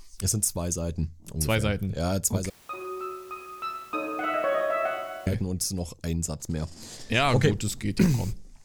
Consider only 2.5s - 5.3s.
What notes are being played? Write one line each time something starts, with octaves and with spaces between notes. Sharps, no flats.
F#4 C#5 D#6
E6
D#6
E6
D#4 A4 C#5 D#6
F#5
E5
D#5
C#5
D#5
E5
F#5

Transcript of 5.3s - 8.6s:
Seiten und noch ein Satz mehr. Ja, Okay. gut, das geht ja, komm.